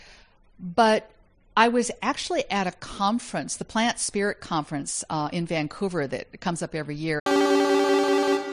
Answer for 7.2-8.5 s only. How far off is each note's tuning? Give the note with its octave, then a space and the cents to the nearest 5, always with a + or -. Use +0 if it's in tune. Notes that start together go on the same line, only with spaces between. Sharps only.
C#4 +40 G4 +0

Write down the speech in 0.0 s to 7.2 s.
But I was actually at a conference, the Plant Spirit Conference uh, in Vancouver, that comes up every year.